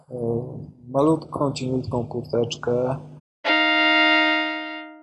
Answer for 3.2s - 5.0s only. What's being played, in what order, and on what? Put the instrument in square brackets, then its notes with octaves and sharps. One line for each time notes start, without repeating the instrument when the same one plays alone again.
[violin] D#4 F5